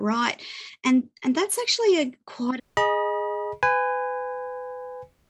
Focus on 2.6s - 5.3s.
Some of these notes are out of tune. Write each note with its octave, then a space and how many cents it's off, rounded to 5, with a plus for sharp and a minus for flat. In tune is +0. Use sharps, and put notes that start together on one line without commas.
G#4 +0 D#5 -15 B5 -40
B4 +30 G#5 -15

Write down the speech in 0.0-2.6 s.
right. And and that's actually a quite